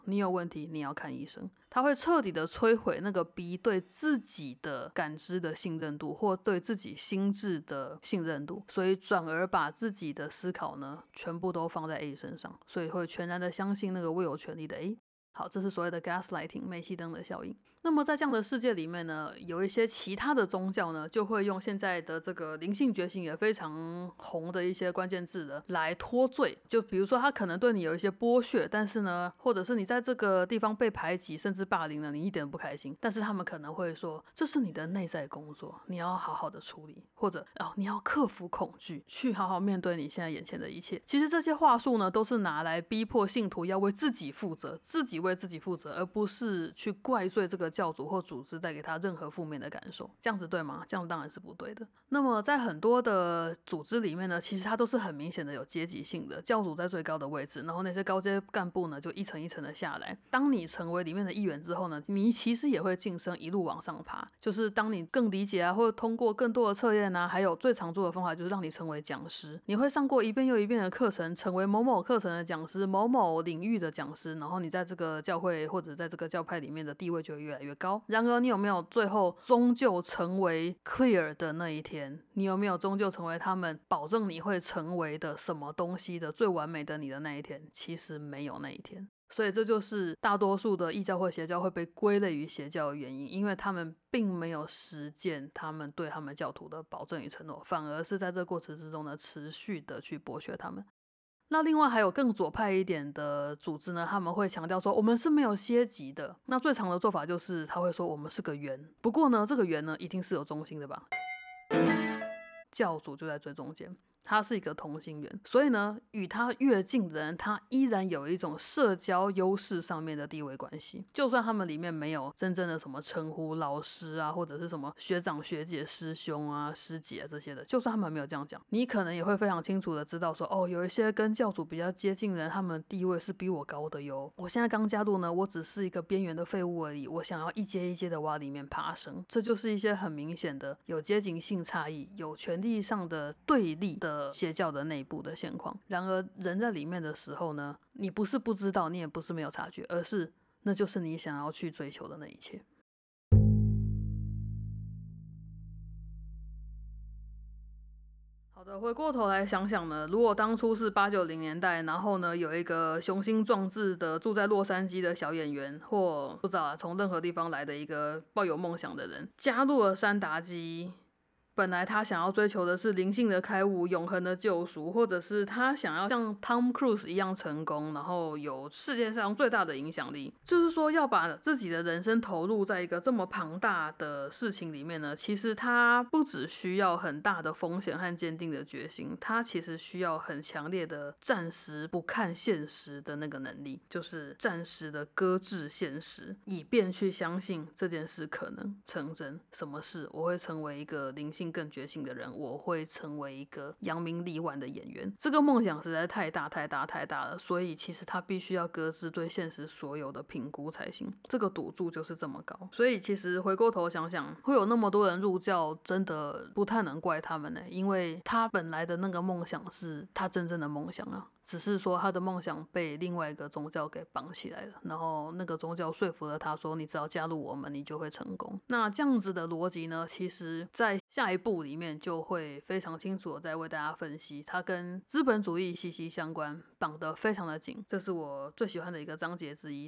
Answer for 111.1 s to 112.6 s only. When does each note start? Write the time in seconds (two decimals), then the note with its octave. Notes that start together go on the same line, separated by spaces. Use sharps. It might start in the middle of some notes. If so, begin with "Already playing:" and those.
111.12 F#5 C7
111.71 E3 F3 A#3 C4 D4 A4
111.86 A2 A3 D#4 A5 G#6 B6
112.21 E5